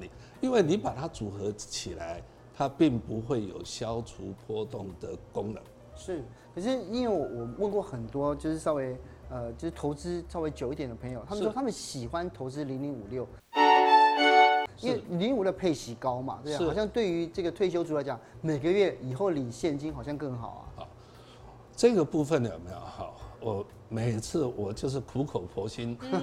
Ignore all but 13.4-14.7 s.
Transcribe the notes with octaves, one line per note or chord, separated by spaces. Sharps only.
D4 F#4 A4 A#5
A5
D4 F#4 A4 F#5